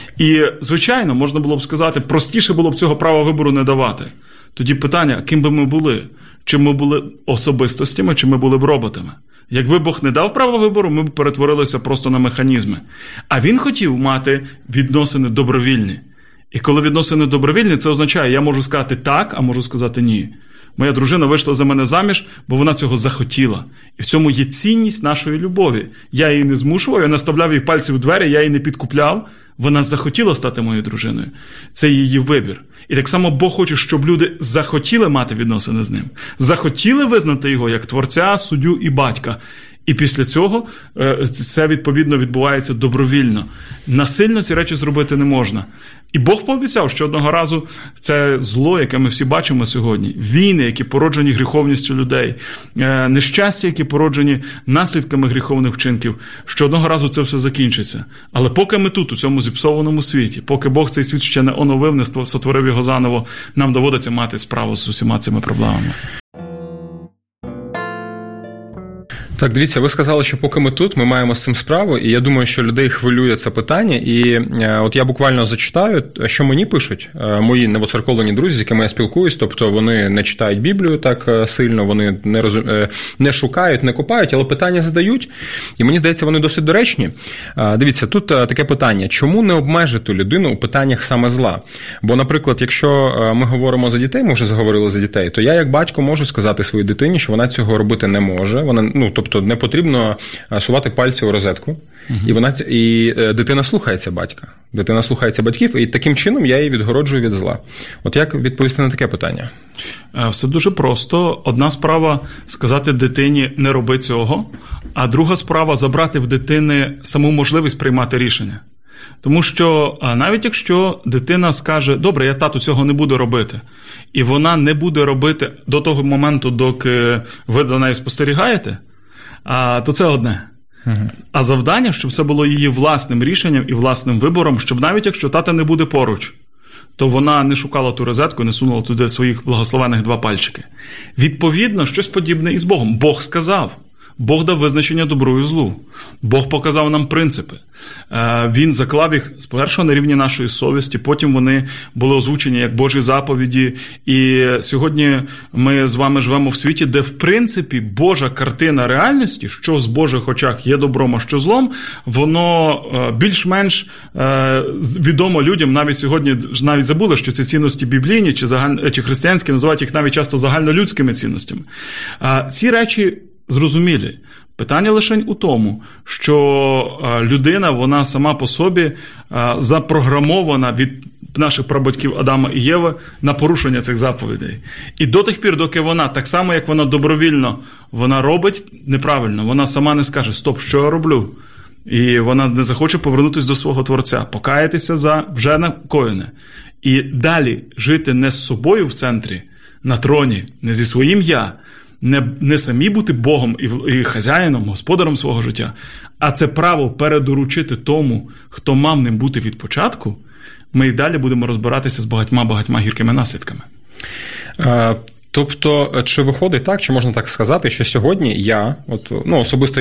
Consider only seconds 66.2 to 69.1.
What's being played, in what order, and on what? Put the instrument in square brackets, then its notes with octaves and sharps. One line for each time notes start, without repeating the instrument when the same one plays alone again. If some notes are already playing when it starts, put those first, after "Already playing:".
[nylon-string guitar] E2 E3 F3
[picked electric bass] C2 A#2 [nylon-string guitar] B3 D4
[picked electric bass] A2 F3 [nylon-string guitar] A3 [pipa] F4
[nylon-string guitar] D5
[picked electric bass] E1 F#3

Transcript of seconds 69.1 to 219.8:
Так, дивіться, ви сказали, що поки ми тут, ми маємо з цим справу, і я думаю, що людей хвилює це питання. І е, от я буквально зачитаю, що мені пишуть е, мої новоцерковлені друзі, з якими я спілкуюсь, тобто вони не читають Біблію так е, сильно, вони не розум... не шукають, не купають, але питання задають. І мені здається, вони досить доречні. Дивіться, тут таке питання: чому не обмежити людину у питаннях саме зла? Бо, наприклад, якщо ми говоримо за дітей, ми вже заговорили за дітей, то я, як батько, можу сказати своїй дитині, що вона цього робити не може. Вона ну тобто не потрібно сувати пальці у розетку, угу. і вона і е, дитина слухається батька. Дитина слухається батьків, і таким чином я її відгороджую від зла. От як відповісти на таке питання? Е, все дуже просто. Одна справа сказати дитині не роби цього, а друга справа забрати в дитини саму можливість приймати рішення. Тому що навіть якщо дитина скаже, добре, я тату цього не буду робити, і вона не буде робити до того моменту, доки ви за нею спостерігаєте, то це одне. А завдання, щоб це було її власним рішенням і власним вибором, щоб навіть якщо тата не буде поруч, то вона не шукала ту розетку, не сунула туди своїх благословених два пальчики. Відповідно, щось подібне і з Богом. Бог сказав. Бог дав визначення добру і злу. Бог показав нам принципи. Е, він заклав їх спершу на рівні нашої совісті, потім вони були озвучені як Божі заповіді. І сьогодні ми з вами живемо в світі, де, в принципі, Божа картина реальності, що з Божих очах є добром, а що злом, воно е, більш-менш е, відомо людям навіть сьогодні навіть забули, що ці цінності біблійні чи загаль... чи християнські називають їх навіть часто загальнолюдськими цінностями. Ці речі зрозумілі. Питання лише у тому, що людина, вона сама по собі запрограмована від наших прабатьків Адама і Єви на порушення цих заповідей. І до тих пір, доки вона, так само як вона добровільно вона робить неправильно, вона сама не скаже Стоп, що я роблю? І вона не захоче повернутися до свого творця, покаятися за вже накоєне. І далі жити не з собою в центрі, на троні, не зі своїм я, не не самі бути Богом і і хазяїном, господаром свого життя, а це право передоручити тому, хто мав ним бути від початку. Ми й далі будемо розбиратися з багатьма багатьма гіркими наслідками. Е, Тобто, чи виходить так, чи можна так сказати, що сьогодні я, от ну особисто